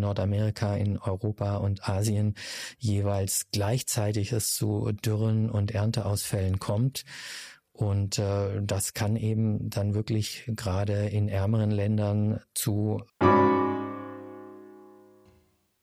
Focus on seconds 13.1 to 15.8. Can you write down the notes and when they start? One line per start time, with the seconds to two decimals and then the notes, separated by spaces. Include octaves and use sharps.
13.21 G#2 C#4 F#4 D5 B5 D6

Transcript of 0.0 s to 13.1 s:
Nordamerika, in Europa und Asien jeweils gleichzeitig es zu Dürren und Ernteausfällen kommt. Und äh, das kann eben dann wirklich gerade in ärmeren Ländern zu